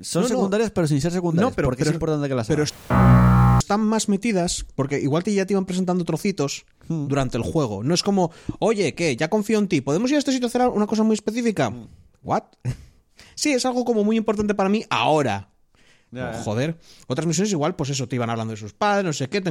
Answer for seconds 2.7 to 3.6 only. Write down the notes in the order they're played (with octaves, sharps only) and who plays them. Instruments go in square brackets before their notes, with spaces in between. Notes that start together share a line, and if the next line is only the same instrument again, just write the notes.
[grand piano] B1 B2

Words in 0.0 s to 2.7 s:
Son No, no. secundarias, pero sin ser secundarias. No, pero, porque pero- es importante que las pero hagas.